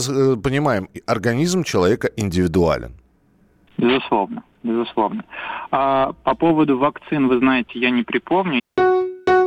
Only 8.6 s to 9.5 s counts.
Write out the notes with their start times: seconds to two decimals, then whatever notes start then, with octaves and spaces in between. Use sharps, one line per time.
8.78 F#4
9.27 F#4